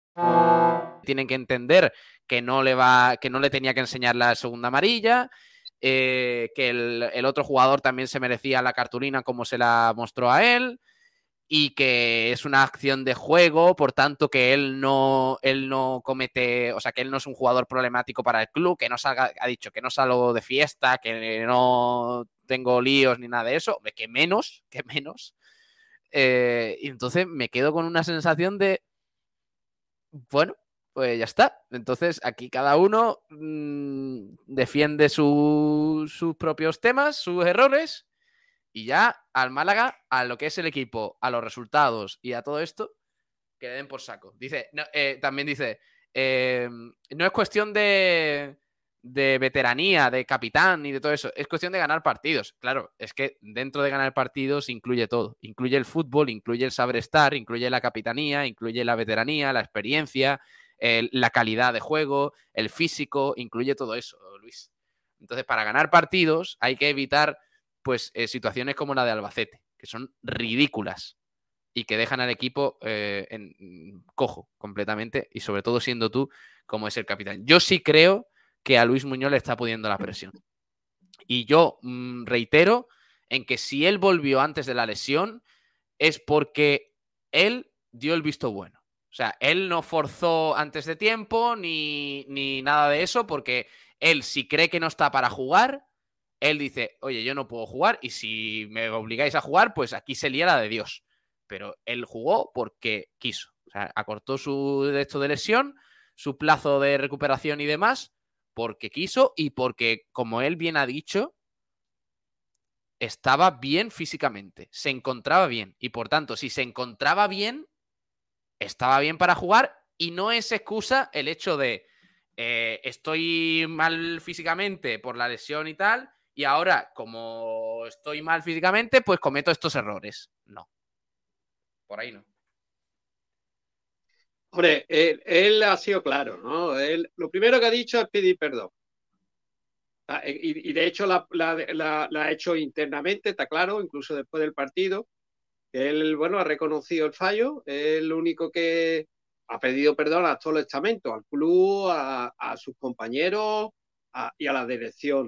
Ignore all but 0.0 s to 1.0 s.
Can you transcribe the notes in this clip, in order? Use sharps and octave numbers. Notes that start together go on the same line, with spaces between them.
B2 E3 F3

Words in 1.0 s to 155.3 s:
tienen que entender que no le va, que no le tenía que enseñar la segunda amarilla, eh, que el, el, otro jugador también se merecía la cartulina como se la mostró a él y que es una acción de juego, por tanto que él no, él no comete, o sea, que él no es un jugador problemático para el club, que no salga, ha dicho que no salgo de fiesta, que no tengo líos ni nada de eso, que menos, que menos. Eh, y entonces me quedo con una sensación de, bueno, pues ya está. Entonces aquí cada uno mmm, defiende su, sus propios temas, sus errores, y ya al Málaga, a lo que es el equipo, a los resultados y a todo esto, que den por saco. Dice, eh, también dice, eh, no es cuestión de, de veteranía, de capitán y de todo eso. Es cuestión de ganar partidos. Claro, es que dentro de ganar partidos incluye todo. Incluye el fútbol, incluye el saber estar, incluye la capitanía, incluye la veteranía, la experiencia, la calidad de juego, el físico, incluye todo eso, Luis. Entonces, para ganar partidos hay que evitar pues eh, situaciones como la de Albacete, que son ridículas y que dejan al equipo eh, en cojo completamente y sobre todo siendo tú como es el capitán. Yo sí creo que a Luis Muñoz le está pudiendo la presión. Y yo mmm, reitero en que si él volvió antes de la lesión es porque él dio el visto bueno. O sea, él no forzó antes de tiempo ni, ni nada de eso porque él si cree que no está para jugar, él dice, oye, yo no puedo jugar y si me obligáis a jugar, pues aquí se lía la de Dios. Pero él jugó porque quiso. O sea, acortó su derecho de lesión, su plazo de recuperación y demás, porque quiso y porque, como él bien ha dicho, estaba bien físicamente, se encontraba bien. Y por tanto, si se encontraba bien, estaba bien para jugar y no es excusa el hecho de eh, estoy mal físicamente por la lesión y tal, y ahora, como estoy mal físicamente, pues cometo estos errores. No. Por ahí no. Hombre, él, él, ha sido claro, ¿no? Él, lo primero que ha dicho es pedir perdón. Y, y de hecho la, la, la, la, ha hecho internamente, está claro, incluso después del partido. Él, bueno, ha reconocido el fallo. Es el único que ha pedido perdón a todo el estamento, al club, a, a sus compañeros a, y a la dirección,